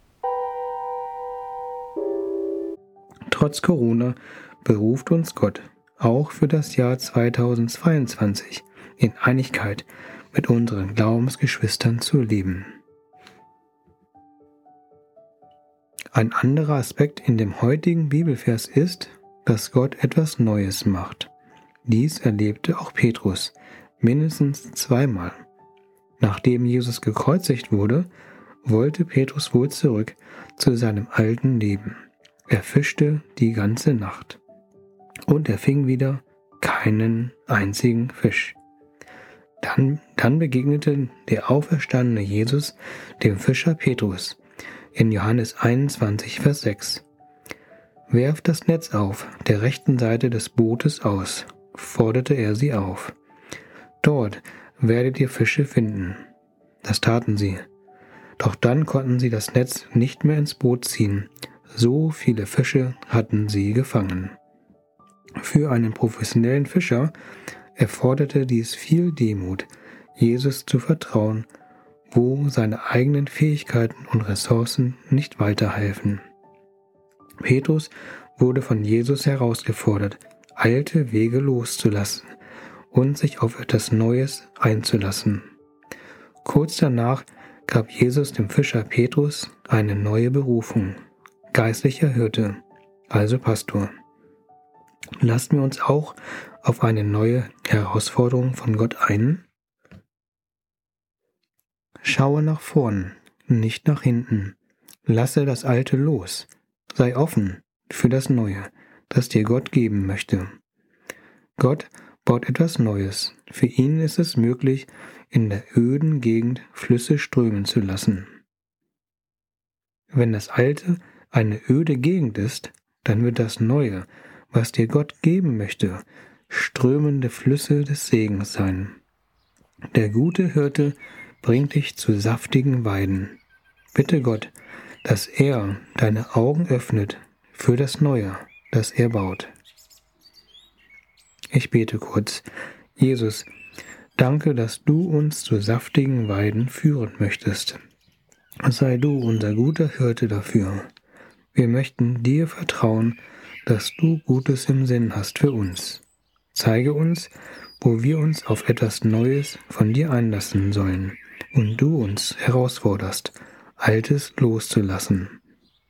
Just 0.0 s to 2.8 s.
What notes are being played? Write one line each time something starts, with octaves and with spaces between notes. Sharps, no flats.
B4 G5 A#5 B5
E4 G4 G#4 C#5 D5